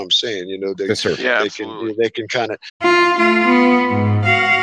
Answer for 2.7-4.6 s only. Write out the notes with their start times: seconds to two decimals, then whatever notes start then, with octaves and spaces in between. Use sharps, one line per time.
2.83 F4
3.18 A3 F4
3.47 B3
3.90 G#2
4.25 F#4 F5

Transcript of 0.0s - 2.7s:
i'm saying you know they, Yes, sir. Yeah, they absolutely. can they can kind of